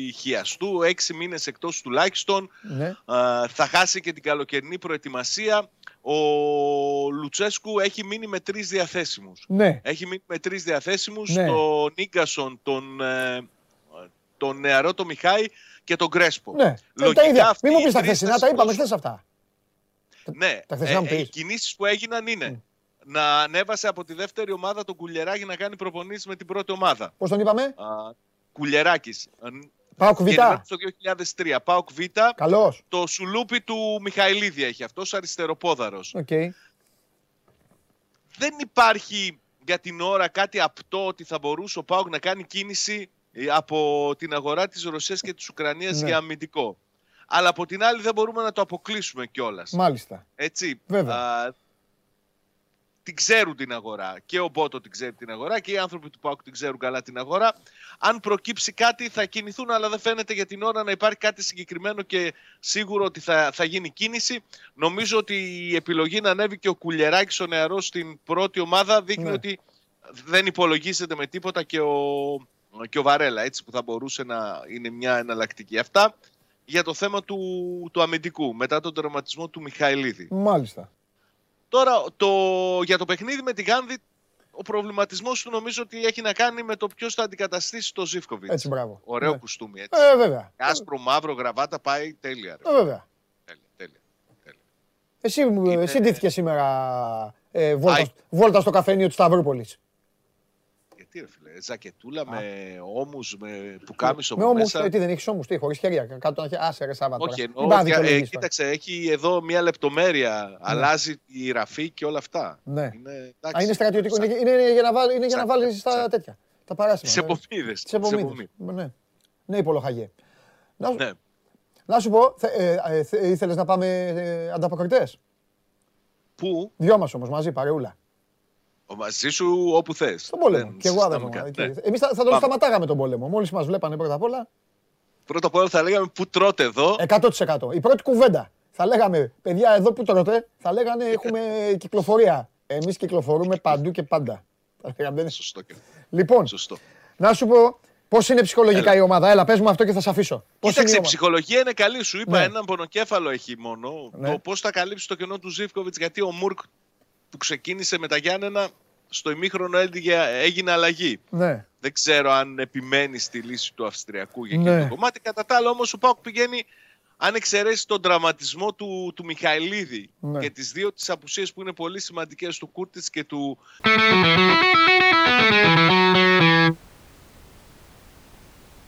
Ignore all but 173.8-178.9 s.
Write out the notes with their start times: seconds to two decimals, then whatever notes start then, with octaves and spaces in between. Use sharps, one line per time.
173.86 A3
173.98 A3
174.11 F#3
174.24 E3
174.37 F#3
174.49 E4
174.62 F#4
174.75 E4
174.88 F#4
175.00 F#4
175.13 E4
175.26 B3
175.39 A3
175.52 G#3
175.64 E3
175.77 E3
175.90 F#3
176.15 F#3
176.41 E3